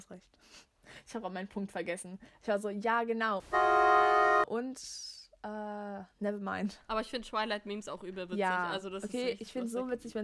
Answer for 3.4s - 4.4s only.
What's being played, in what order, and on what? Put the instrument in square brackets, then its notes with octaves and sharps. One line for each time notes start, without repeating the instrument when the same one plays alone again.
[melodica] F4 F#4 G#4 D#5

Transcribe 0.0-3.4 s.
hast recht. Ich habe auch meinen Punkt vergessen. Ich war so, ja, genau.